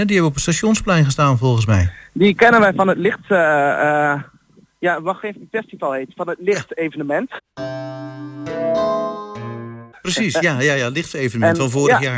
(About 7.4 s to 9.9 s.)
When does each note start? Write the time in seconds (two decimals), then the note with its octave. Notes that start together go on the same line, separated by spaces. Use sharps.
7.57 C3 D4
8.46 E3 A#3
8.75 G#3 C5
9.35 A#2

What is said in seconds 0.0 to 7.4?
Die hebben op het stationsplein gestaan volgens mij. Die kennen wij van het licht... eh, eh, ja, wacht even, het festival heet. Van het licht-evenement.